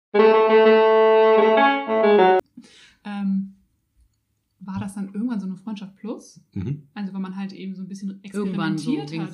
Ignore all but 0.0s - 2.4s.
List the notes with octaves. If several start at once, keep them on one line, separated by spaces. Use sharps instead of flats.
G#3
A3
A3
A3
A3
G#3
A3
C#4
A3
G#3
F#3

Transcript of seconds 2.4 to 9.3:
ähm, war das dann irgendwann so eine Freundschaft plus. Mhm. Also weil man halt eben so ein bisschen Irgendwann so, experimentiert hat.